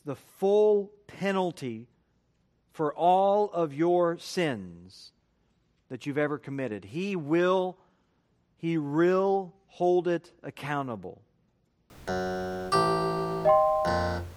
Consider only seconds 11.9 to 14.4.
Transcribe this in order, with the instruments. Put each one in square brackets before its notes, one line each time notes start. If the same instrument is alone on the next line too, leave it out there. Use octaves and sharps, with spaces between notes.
[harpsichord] F#2
[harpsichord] A1 G4 [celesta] D6
[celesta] D#5 G5 C6
[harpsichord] F2 A#2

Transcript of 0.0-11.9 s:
the full penalty for all of your sins that you've ever committed. He will, he will hold it accountable.